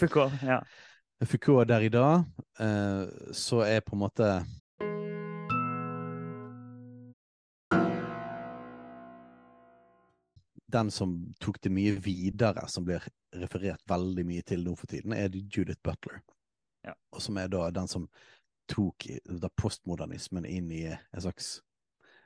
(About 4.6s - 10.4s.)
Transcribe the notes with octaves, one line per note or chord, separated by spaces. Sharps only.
E3 G#3
A#2 B3 B4 E6 E7
B1 A#2 E3 F#3 E6 F6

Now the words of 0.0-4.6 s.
Foucault ja. Foucault dag, eh, så er på en måte